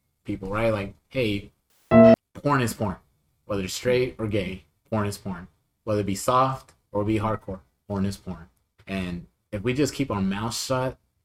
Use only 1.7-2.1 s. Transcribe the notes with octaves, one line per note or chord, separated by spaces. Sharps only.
A#2 E5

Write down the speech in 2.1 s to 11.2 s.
porn is porn, whether straight or gay, porn is porn, whether it be soft or be hardcore, porn is porn. And if we just keep our mouth shut,